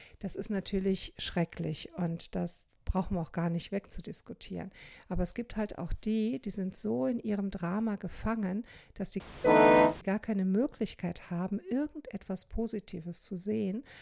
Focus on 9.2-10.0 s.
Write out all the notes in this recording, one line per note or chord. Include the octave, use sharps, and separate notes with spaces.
D3 E3 A3 B3 D#4 B4